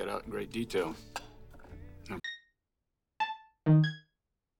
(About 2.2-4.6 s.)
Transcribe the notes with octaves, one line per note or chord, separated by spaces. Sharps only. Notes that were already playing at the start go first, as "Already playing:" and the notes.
A#6
A5
D#3
G#6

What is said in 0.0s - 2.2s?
it out in great detail. Of